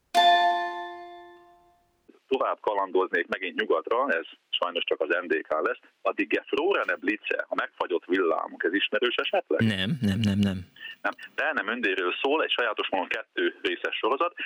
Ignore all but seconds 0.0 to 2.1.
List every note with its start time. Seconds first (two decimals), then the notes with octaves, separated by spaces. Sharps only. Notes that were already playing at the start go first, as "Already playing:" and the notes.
0.15 F4 A5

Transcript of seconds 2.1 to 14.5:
tovább kalandoznék megint nyugatra, ez sajnos csak az NDK lesz, addig Gefrorene Blitze, a megfagyott villámok, ez ismerős esetleg? Nem, nem, nem, nem. Nem, de nem öndéről szól, egy sajátos módon kettő részes sorozat.